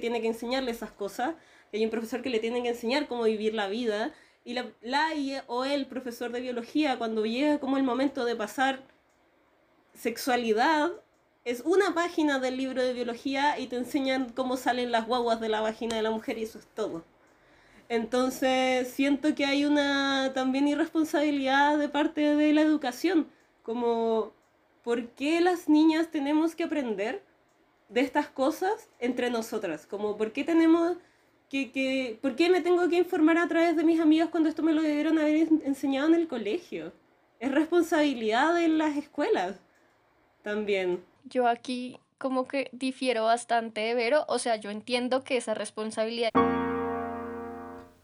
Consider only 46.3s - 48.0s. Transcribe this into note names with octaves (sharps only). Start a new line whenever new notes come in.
F2 A#3 C#6